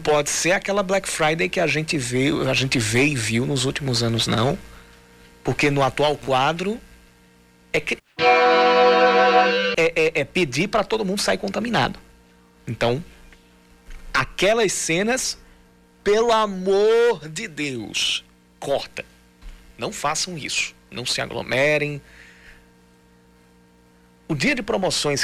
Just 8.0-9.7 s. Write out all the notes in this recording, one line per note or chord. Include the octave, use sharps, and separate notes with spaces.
G3 B3 E4 F#4 B4